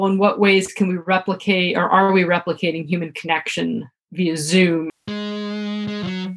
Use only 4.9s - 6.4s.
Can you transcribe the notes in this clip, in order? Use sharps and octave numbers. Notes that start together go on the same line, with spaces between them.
G#3
G#3
F3
F#3